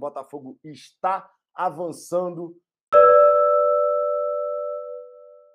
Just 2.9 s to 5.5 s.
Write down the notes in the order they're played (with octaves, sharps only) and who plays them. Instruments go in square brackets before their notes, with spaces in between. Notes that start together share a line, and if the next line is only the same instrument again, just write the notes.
[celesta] B4 D5 E6